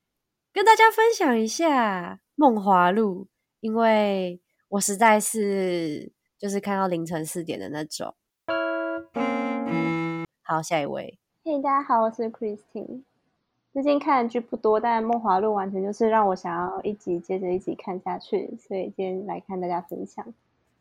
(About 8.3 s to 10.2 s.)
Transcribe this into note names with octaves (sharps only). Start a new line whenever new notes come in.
E4 C#5 F6
A#3 C4 C#4
E3